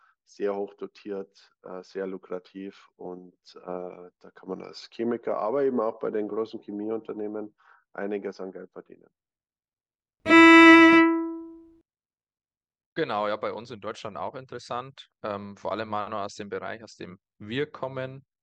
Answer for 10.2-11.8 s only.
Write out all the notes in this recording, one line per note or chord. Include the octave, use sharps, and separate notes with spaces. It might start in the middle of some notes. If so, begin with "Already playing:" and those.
E4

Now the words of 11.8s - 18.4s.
Genau, ja, bei uns in Deutschland auch interessant, ähm, vor allem mal nur aus dem Bereich, aus dem wir kommen